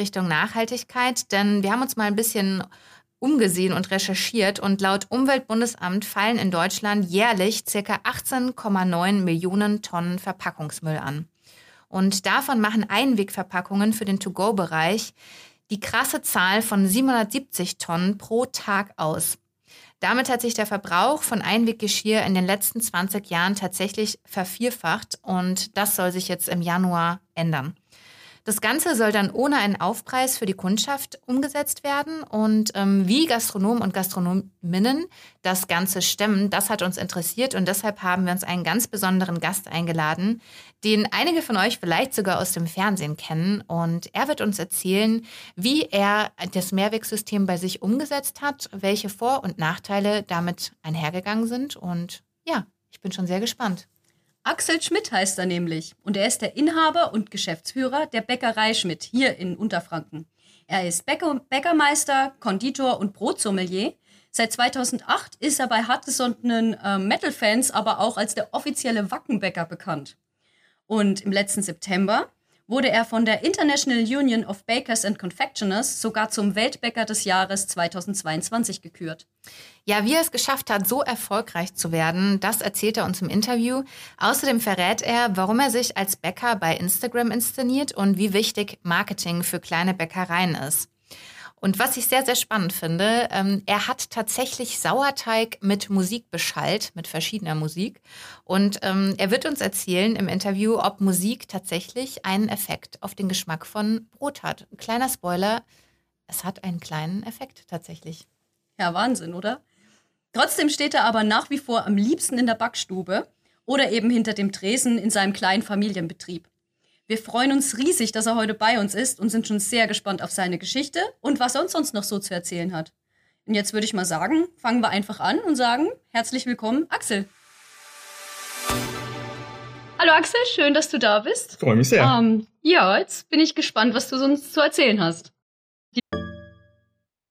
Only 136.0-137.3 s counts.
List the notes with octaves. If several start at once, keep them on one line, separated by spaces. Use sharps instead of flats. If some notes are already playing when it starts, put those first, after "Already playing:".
F2 A2 D5 G#6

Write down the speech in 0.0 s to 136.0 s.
Richtung Nachhaltigkeit, denn wir haben uns mal ein bisschen umgesehen und recherchiert und laut Umweltbundesamt fallen in Deutschland jährlich ca. 18,9 Millionen Tonnen Verpackungsmüll an. Und davon machen Einwegverpackungen für den To-Go-Bereich die krasse Zahl von 770 Tonnen pro Tag aus. Damit hat sich der Verbrauch von Einweggeschirr in den letzten 20 Jahren tatsächlich vervierfacht und das soll sich jetzt im Januar ändern. Das Ganze soll dann ohne einen Aufpreis für die Kundschaft umgesetzt werden. Und ähm, wie Gastronomen und Gastronominnen das Ganze stemmen, das hat uns interessiert. Und deshalb haben wir uns einen ganz besonderen Gast eingeladen, den einige von euch vielleicht sogar aus dem Fernsehen kennen. Und er wird uns erzählen, wie er das Mehrwegsystem bei sich umgesetzt hat, welche Vor- und Nachteile damit einhergegangen sind. Und ja, ich bin schon sehr gespannt. Axel Schmidt heißt er nämlich und er ist der Inhaber und Geschäftsführer der Bäckerei Schmidt hier in Unterfranken. Er ist Bäcker, Bäckermeister, Konditor und Brotsommelier. Seit 2008 ist er bei hartgesonnenen äh, Metal-Fans aber auch als der offizielle Wackenbäcker bekannt. Und im letzten September wurde er von der International Union of Bakers and Confectioners sogar zum Weltbäcker des Jahres 2022 gekürt. Ja, wie er es geschafft hat, so erfolgreich zu werden, das erzählt er uns im Interview. Außerdem verrät er, warum er sich als Bäcker bei Instagram inszeniert und wie wichtig Marketing für kleine Bäckereien ist. Und was ich sehr, sehr spannend finde, ähm, er hat tatsächlich Sauerteig mit Musik beschallt, mit verschiedener Musik. Und ähm, er wird uns erzählen im Interview, ob Musik tatsächlich einen Effekt auf den Geschmack von Brot hat. Ein kleiner Spoiler, es hat einen kleinen Effekt tatsächlich. Ja, Wahnsinn, oder? Trotzdem steht er aber nach wie vor am liebsten in der Backstube oder eben hinter dem Tresen in seinem kleinen Familienbetrieb. Wir freuen uns riesig, dass er heute bei uns ist und sind schon sehr gespannt auf seine Geschichte und was er uns sonst noch so zu erzählen hat. Und jetzt würde ich mal sagen, fangen wir einfach an und sagen, herzlich willkommen, Axel. Hallo Axel, schön, dass du da bist. Freue mich sehr. Ähm, ja, jetzt bin ich gespannt, was du uns zu erzählen hast. Die